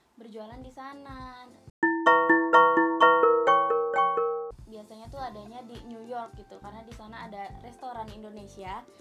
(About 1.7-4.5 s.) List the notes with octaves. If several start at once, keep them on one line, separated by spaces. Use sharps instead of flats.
E4
B4 E5 A#5 C#6
E4
B4 E5 A#5 C#6
E4
B4 E5 A#5 C#6
A#4
C#5 G5 C#6
A#4
C#5 G5 C#6
A#4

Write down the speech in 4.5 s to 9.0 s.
Biasanya tuh adanya di New York gitu karena di sana ada restoran Indonesia